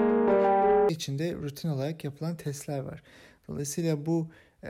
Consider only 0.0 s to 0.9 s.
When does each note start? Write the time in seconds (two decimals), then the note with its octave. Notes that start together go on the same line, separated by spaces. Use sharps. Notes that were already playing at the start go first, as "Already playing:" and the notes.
Already playing: G#3 A#3 D#4
0.09 A#4
0.27 G3 G4
0.44 G5
0.62 G#4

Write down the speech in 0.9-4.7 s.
içinde rutin olarak yapılan testler var. Dolayısıyla bu e,